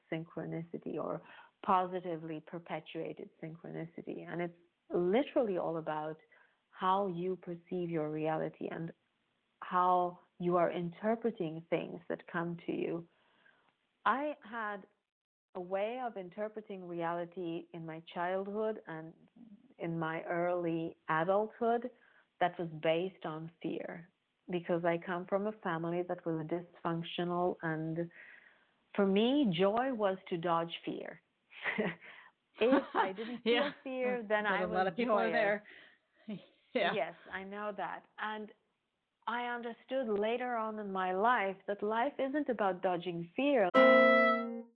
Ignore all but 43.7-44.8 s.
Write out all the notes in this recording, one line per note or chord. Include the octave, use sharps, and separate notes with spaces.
A#3 C4 C5 E5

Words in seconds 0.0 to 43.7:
synchronicity or positively perpetuated synchronicity, and it's literally all about how you perceive your reality and how you are interpreting things that come to you. I had a way of interpreting reality in my childhood and in my early adulthood that was based on fear because I come from a family that was dysfunctional and for me joy was to dodge fear. If I didn't feel yeah. fear then I a was lot of people joyous. are there. Yeah. Yes, I know that. And I understood later on in my life that life isn't about dodging fear.